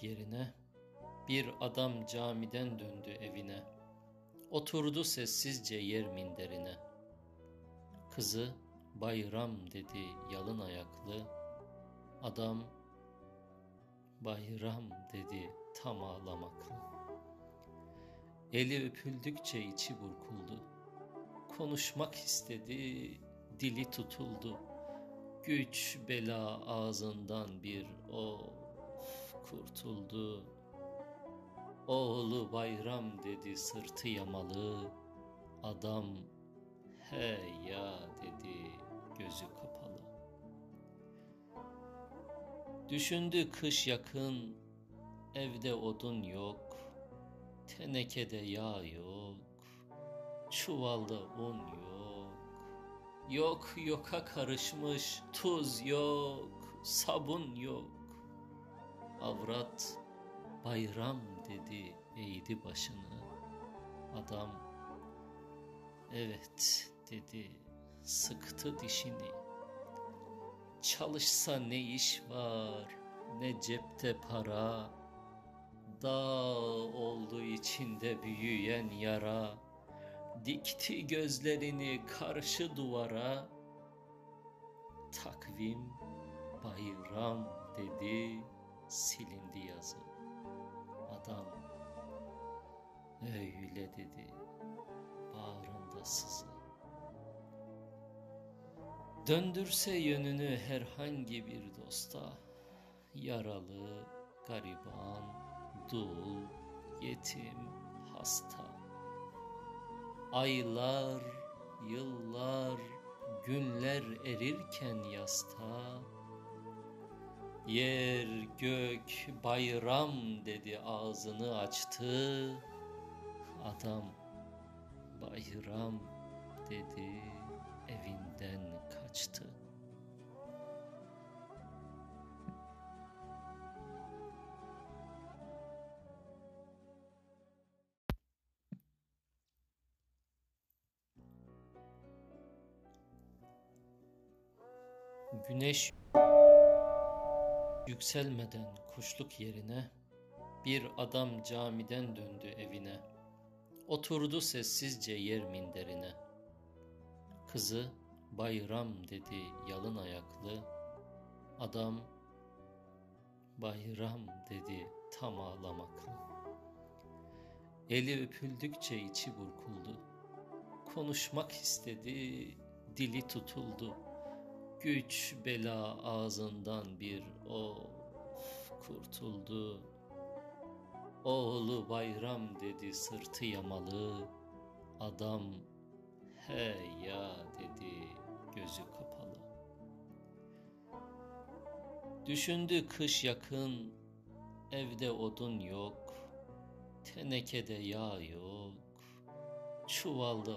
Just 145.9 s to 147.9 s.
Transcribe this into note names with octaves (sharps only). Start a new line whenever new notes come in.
D4 D#5 F#5 A5